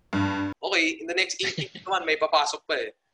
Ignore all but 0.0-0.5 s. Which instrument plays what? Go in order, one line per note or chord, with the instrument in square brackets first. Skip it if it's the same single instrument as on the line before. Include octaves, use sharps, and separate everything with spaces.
[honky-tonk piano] G2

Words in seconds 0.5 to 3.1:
Okay, in the next 80 naman, may papasok pa eh.